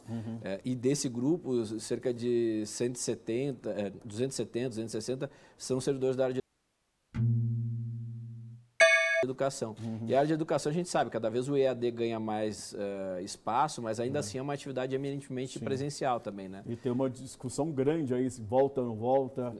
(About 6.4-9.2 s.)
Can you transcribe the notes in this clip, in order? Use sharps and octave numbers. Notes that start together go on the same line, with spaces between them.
A#2 A3
E5 G#6 C#7